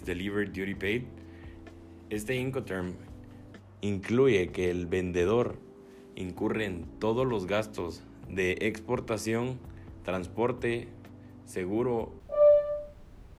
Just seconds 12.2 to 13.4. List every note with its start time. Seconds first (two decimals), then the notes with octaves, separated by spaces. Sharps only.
12.32 D5